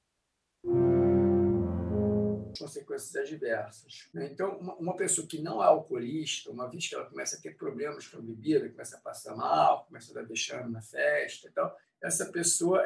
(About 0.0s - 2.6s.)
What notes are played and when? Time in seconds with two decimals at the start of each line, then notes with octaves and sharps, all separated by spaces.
0.67 F#2 C3 G3 F4
1.49 F2 A2
1.91 G#3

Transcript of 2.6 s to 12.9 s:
consequências adversas. Né? Então, uma pessoa que não é alcoolista, uma vez que ela começa a ter problemas com a bebida, começa a passar mal, começa a dar na festa e essa pessoa